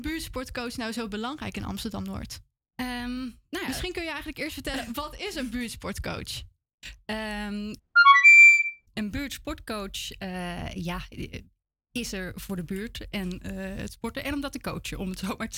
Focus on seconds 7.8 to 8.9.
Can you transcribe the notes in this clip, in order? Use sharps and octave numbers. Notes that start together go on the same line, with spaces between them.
F6
C#6
B6
D7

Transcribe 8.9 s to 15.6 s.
een buurtsportcoach, eh, ja, is er voor de buurt en het sporten en om dat te coachen, om het zo maar te